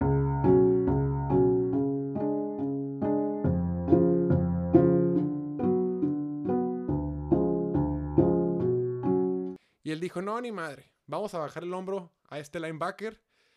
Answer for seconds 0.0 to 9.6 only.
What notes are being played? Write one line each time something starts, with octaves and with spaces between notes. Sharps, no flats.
C#2
B2 F#3 C#4
C#2
B2 F#3 C#4
C#3
G#3 D4
C#3
G#3 D4
F2
C#3 F3
F2
C#3 F3
D3
F#3 B3
D3
F#3 B3
D2
C#3 F3 G#3
D2
C#3 F3 G#3
B2
F#3 C#4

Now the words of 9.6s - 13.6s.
Y él dijo, no, ni madre, vamos a bajar el hombro a este linebacker